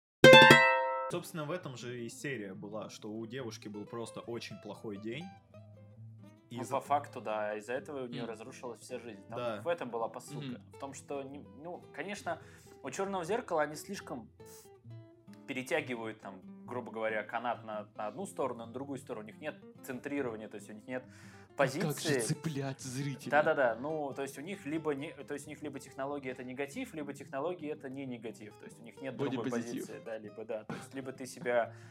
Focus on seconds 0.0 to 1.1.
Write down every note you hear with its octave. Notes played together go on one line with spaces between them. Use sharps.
C5
A5
A#5
E5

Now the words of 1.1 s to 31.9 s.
собственно, в этом же и серия была, что у девушки был просто очень плохой день. И Ну, за- по факту, да, из-за этого у нее Мгм. разрушилась вся жизнь. Там Да. В этом была посылка. Мгм. В том, что, не- ну, конечно, у черного зеркала они слишком перетягивают там, грубо говоря, канат на, на одну сторону, на другую сторону. У них нет центрирования, то есть у них нет позиции. Как же цеплять зрителя? Да-да-да, ну, то есть у них либо не, то есть у них либо технология это негатив, либо технология это не негатив, то есть у них нет другой Бодипозитив. позиции, да, либо да, то есть либо ты себя